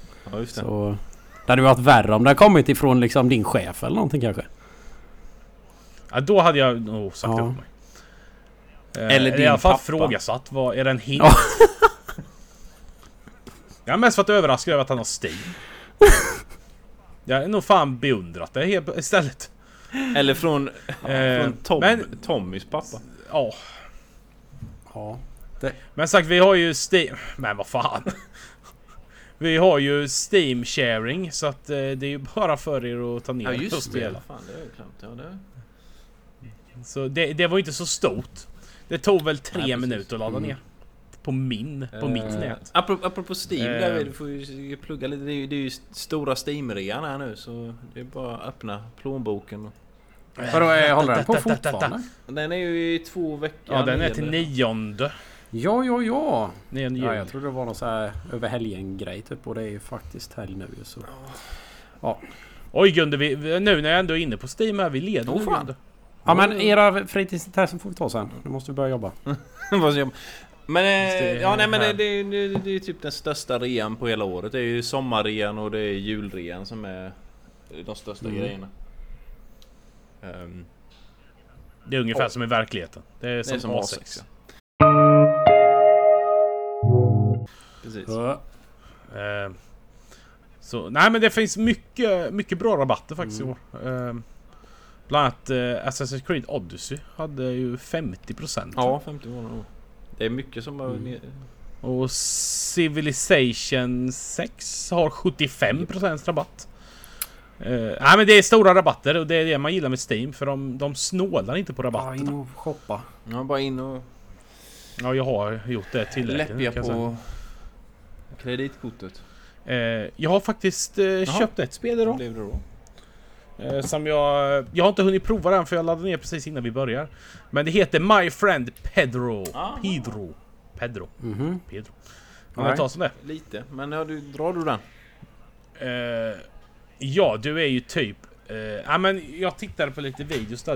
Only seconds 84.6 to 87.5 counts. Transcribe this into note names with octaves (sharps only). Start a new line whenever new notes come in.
D3 D#5 D#6
G#4 F5
G#2 B2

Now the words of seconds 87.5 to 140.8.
Precis. Ja. Eh, så, nej men det finns mycket, mycket bra rabatter faktiskt Mm. i år. Eh, bland annat eh, Assassin's Creed Odyssey hade ju 50%. Ja, 50 månader. Det är mycket som bara... Mm. Och Civilization 6 har 75% rabatt. Uh, nej men det är stora rabatter och det är det man gillar med Steam för de, de snålar inte på Ja, rabatterna. in och shoppa. Ja, bara in och Ja, jag har gjort det tillräckligt. säga. på kreditkortet. Eh, jag har faktiskt eh, köpt ett spel idag. Blev det då? Eh, som jag... Jag har inte hunnit prova den för jag laddade ner precis innan vi börjar. Men det heter My Friend Pedro. Aha. Pedro. Pedro. Mhm. Pedro. Kan Nej. ta som det? Lite, men ja, du, drar du den? Ja, du är ju typ... eh, ja, men jag tittade på lite videos där.